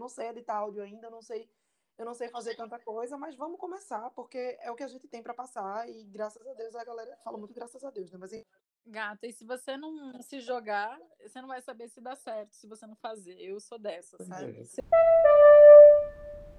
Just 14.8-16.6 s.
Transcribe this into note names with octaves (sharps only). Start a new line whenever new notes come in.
E5
D5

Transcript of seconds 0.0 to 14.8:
não sei editar áudio ainda, não sei eu não sei fazer tanta coisa, mas vamos começar, porque é o que a gente tem para passar e graças a Deus a galera fala muito graças a Deus, né? Mas Gata, e se você não se jogar, você não vai saber se dá certo, se você não fazer. Eu sou dessa, sabe? É. Se